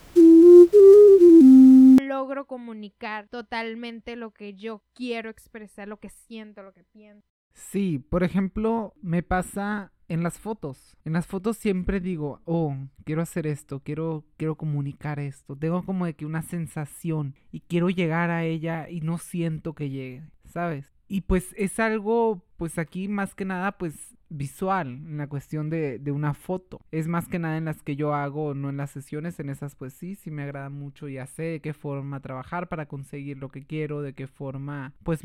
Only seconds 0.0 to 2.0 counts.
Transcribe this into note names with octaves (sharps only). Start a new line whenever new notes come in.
F4
E4
F4
G#4
G4
G#4
G4
F4
E4
C4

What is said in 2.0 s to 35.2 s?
logro comunicar totalmente lo que yo quiero expresar, lo que siento, lo que pienso. Sí, por ejemplo, me pasa en las fotos. En las fotos siempre digo, oh, quiero hacer esto, quiero, quiero comunicar esto. Tengo como de que una sensación y quiero llegar a ella y no siento que llegue, ¿sabes? Y pues es algo, pues aquí más que nada, pues visual, en la cuestión de, de, una foto. Es más que nada en las que yo hago, no en las sesiones, en esas pues sí, sí me agrada mucho, ya sé de qué forma trabajar para conseguir lo que quiero, de qué forma pues